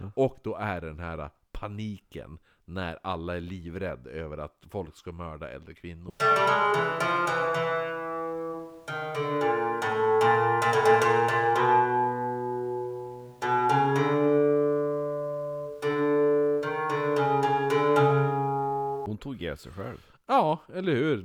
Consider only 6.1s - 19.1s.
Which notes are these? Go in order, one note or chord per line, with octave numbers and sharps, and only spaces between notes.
G3 A3
G3
G#3
E3
F3
E3
E3
D#3
D3
A#2
A2
A#2
A#2
A2
A#2
A#2
A#2
B2
B2
C#3
D3
D3
D#3
D3
C#3
C#3
D3
C#3